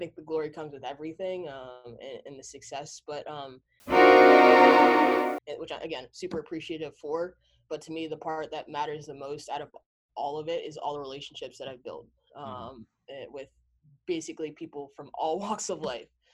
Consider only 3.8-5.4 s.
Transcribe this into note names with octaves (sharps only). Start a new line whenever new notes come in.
C4 D4 D#4 F4 F#4 A#4